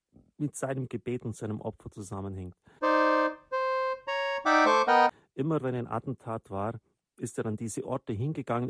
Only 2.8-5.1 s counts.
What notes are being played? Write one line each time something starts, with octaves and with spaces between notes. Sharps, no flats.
D#4 C5 D5
C5
C#5 A#5
D#4 D5 E5 F#5 G5 D6
A3 C5 C#6 D6
B3 A#4 D#5 F#5 G5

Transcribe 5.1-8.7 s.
Immer wenn ein Attentat war, ist er an diese Orte hingegangen.